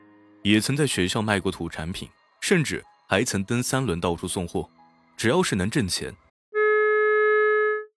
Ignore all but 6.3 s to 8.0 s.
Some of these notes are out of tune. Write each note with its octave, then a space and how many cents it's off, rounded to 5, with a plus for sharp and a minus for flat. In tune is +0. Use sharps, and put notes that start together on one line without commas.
G#4 +45